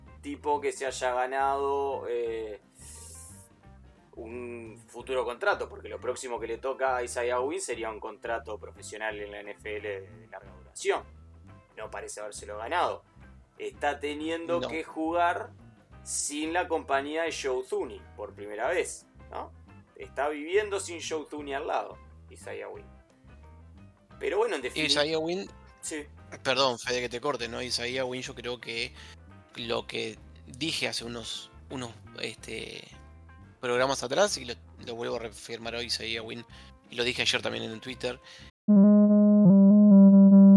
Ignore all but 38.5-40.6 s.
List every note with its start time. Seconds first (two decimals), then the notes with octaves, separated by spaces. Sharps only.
38.68 G#3
38.76 G3
38.84 G#3
39.09 G#3
39.45 F3
39.50 G3
39.70 G#3
39.91 G3
40.12 G3
40.31 G3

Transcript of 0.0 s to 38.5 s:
tipo que se haya ganado eh, un futuro contrato, porque lo próximo que le toca a Isaiah Wing sería un contrato profesional en la NFL de larga duración no parece habérselo ganado. Está teniendo no. que jugar sin la compañía de Joe Thuney por primera vez, ¿no? Está viviendo sin Joe Thuney al lado, Isaiah Wynn. Pero bueno, en definitiva. Isaiah Wynn. Sí. Perdón, Fede, que te corte, ¿no? Isaiah Wynn, yo creo que lo que dije hace unos, unos este, programas atrás, y lo, lo vuelvo a reafirmar hoy, seguía Win, y lo dije ayer también en el Twitter,